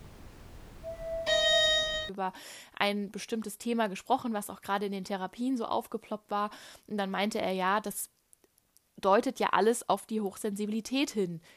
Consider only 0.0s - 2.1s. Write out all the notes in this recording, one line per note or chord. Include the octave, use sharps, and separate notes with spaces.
E5
D#5